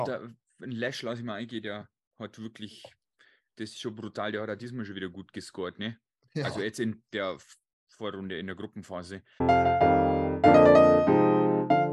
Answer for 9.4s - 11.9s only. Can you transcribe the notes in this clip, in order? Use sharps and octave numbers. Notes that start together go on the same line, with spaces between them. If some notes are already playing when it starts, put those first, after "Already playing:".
Already playing: F2 C3 F3
F5
F5
F2 D#3 G3 F5
F2 D3 F3 A#3 D4 F5
D#5
D5
D#5
C3 F3 G#3 C4 D#4
D3 F3 F5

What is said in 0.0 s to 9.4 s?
der Lash lasse ich mal eingehen, der hat wirklich, das ist schon brutal, der hat auch diesmal schon wieder gut gescored, ne? Ja. Also jetzt in der Vorrunde in der Gruppenphase.